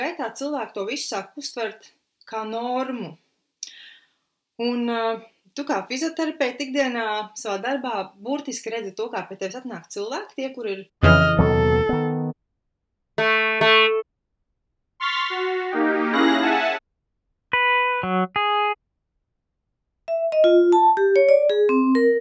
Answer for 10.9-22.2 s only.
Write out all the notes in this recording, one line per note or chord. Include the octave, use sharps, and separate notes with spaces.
F2 C#3 E3 D#5 F6
D#2 B2 F#3 A4
D#3 B3
A3
A3
C6 C#6 F6 A6 B6
F#4
A#3 D#4 G4
C#4 E4 G#4 F5 F#6 A#6
E5 F#5 G#5 A5
B4
F#3
G#4
E5
D#5
F4
A5
G4
C#5
D5
G#4
C4
A#4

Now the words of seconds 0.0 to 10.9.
gaitā cilvēki to visu sāk uztvert kā normu. Un uh, tu kā fizioterapeits ikdienā savā darbā burtiski redzi to, kā pie tevis atnāk cilvēki, tie, kur ir